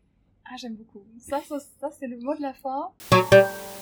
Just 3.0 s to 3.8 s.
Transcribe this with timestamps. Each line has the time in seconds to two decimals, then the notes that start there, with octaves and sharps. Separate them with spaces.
3.12 F#3
3.32 G3